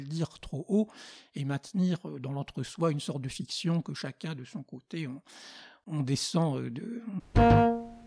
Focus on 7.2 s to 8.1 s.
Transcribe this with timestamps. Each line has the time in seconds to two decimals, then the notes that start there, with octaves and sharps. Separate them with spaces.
7.36 G1 G2 A#3
7.50 G#1 G#2